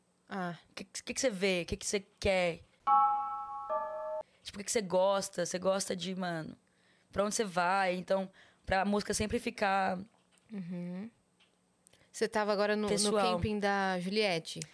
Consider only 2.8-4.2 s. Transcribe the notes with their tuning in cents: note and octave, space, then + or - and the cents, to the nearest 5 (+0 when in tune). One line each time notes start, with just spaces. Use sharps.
G#5 -5 C#6 -5 E6 +0
D#5 +0 A5 +0 D6 +0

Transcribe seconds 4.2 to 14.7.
Tipo, o que, que você gosta? Você gosta de, mano, pra onde você vai? Então, pra música sempre ficar. Uhum. Você tava agora no, no, camping da Juliette.